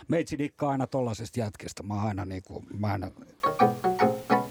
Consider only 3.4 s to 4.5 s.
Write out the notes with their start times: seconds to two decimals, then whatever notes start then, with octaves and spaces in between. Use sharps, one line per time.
3.44 D#3 C#5
3.59 E2 G#2 B3 G5 D6
3.84 F#3
3.99 A1 C4 G#4 F#5 A#5
4.30 C#3 G#3 B3 C#4 A5 B5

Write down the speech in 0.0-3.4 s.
Meitsi dikkaa aina tollasesta jätkestä. Mä aina niin kuin, mä en,